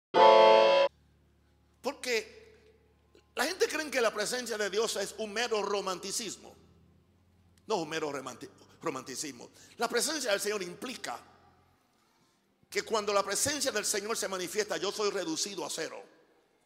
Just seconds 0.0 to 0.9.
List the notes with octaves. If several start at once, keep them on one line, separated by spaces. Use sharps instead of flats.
F3 A3 B4 C#5 B5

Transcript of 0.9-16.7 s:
Porque la gente cree que la presencia de Dios es un mero romanticismo. No un mero romanticismo. La presencia del Señor implica que cuando la presencia del Señor se manifiesta, yo soy reducido a cero.